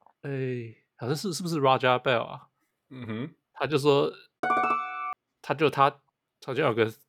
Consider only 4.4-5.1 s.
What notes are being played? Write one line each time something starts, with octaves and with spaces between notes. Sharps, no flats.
F#5
D6
F#5
E6
D6